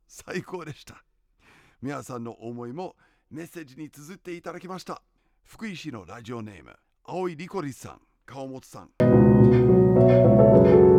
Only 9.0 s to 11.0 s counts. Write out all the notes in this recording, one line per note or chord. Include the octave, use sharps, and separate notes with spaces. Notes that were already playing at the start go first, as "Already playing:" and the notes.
Already playing: G#1 B2 B4 D#5
C#2
B2
F#3
B2 C#5 E5
C#5 E5
C#2 C#5 E5
A4 C#5
F#2 G#4 B4
F#4 A4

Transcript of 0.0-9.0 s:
最高でした。皆さんの思いもメッセージに綴っていただきました。福井市のラジオネーム青いリコリさん川本さん。